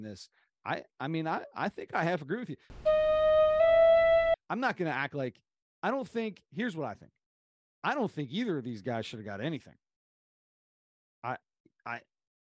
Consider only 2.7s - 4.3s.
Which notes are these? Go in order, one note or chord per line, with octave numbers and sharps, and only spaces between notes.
D#5
E5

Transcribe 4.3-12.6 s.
I'm not going to act like I don't think. Here's what I think. I don't think either of these guys should have got anything. I I